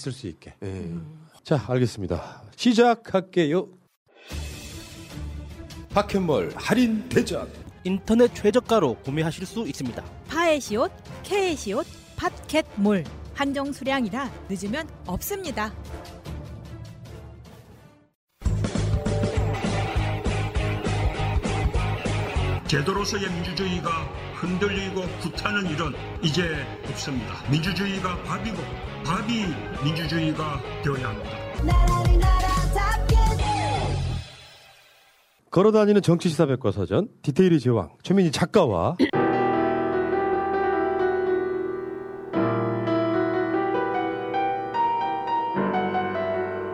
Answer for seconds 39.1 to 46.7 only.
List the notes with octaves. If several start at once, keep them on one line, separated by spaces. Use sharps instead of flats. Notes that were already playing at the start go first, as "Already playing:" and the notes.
E1 E2 B2 G4
G4
E4
F#4
G4
G4
G4
F#4
E4
F#4
F#4
A#1 A#2 G3 E4
E4
F#4
F#4
G4
B4
F#5
G5
A#5
G5
A#5
G1 G2 F#3
F#5
F#5
E5
F#4